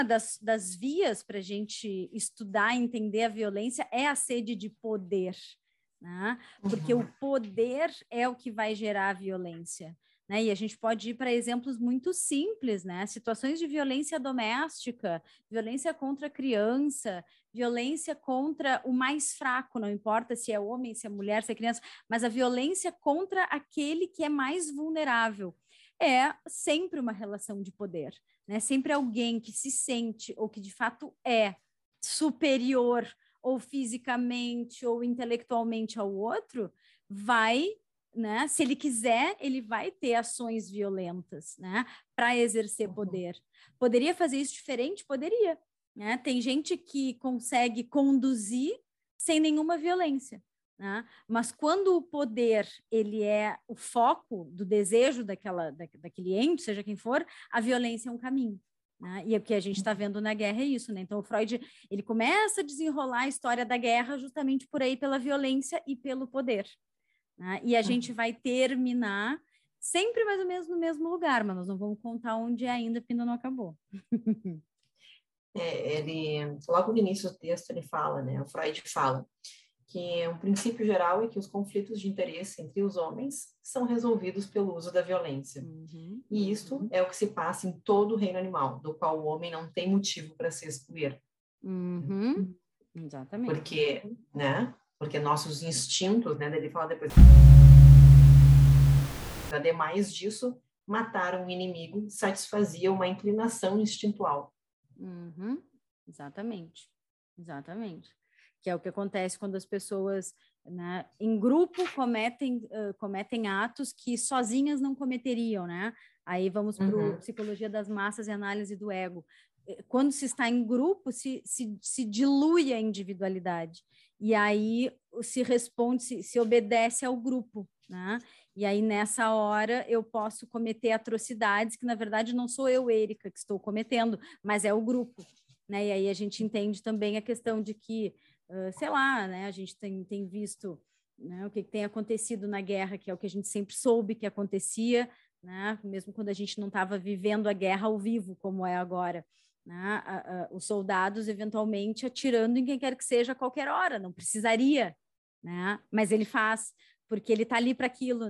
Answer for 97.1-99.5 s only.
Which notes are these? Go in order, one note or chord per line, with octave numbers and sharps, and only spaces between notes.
B1 C#3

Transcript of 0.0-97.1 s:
das, das vias para a gente estudar e entender a violência é a sede de poder, né? porque uhum. o poder é o que vai gerar a violência. Né? E a gente pode ir para exemplos muito simples, né? Situações de violência doméstica, violência contra a criança, violência contra o mais fraco, não importa se é homem, se é mulher, se é criança, mas a violência contra aquele que é mais vulnerável é sempre uma relação de poder, né? Sempre alguém que se sente ou que de fato é superior ou fisicamente ou intelectualmente ao outro, vai, né? Se ele quiser, ele vai ter ações violentas, né? Para exercer uhum. poder. Poderia fazer isso diferente? Poderia. Né? Tem gente que consegue conduzir sem nenhuma violência. Né? Mas quando o poder ele é o foco do desejo daquela, da, daquele ente, seja quem for, a violência é um caminho. Né? E o que a gente está vendo na guerra é isso, né? Então o Freud ele começa a desenrolar a história da guerra justamente por aí pela violência e pelo poder. Né? E a gente vai terminar sempre mais ou menos no mesmo lugar, mas nós não vamos contar onde é ainda, porque ainda não acabou. é, ele logo no início do texto ele fala, né? O Freud fala que um princípio geral é que os conflitos de interesse entre os homens são resolvidos pelo uso da violência. Uhum. E isto uhum. é o que se passa em todo o reino animal, do qual o homem não tem motivo para se excluir. Uhum. Exatamente. Porque, né? Porque nossos instintos, né? Ele fala depois,